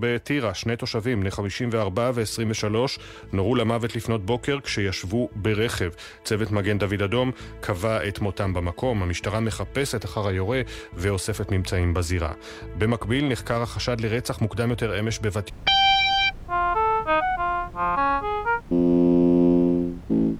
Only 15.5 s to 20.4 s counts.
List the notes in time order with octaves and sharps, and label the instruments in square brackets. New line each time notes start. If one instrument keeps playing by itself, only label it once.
[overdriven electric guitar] G5
[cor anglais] F4
A4
D#4
F#5
F4
F3
C#4
G#4
A#4
[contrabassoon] F2
A1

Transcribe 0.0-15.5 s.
בטירה, שני תושבים, בני 54 ו-23, נורו למוות לפנות בוקר כשישבו ברכב. צוות מגן דוד אדום קבע את מותם במקום. המשטרה מחפשת אחר היורה ואוספת ממצאים בזירה. במקביל נחקר החשד לרצח מוקדם יותר אמש בבת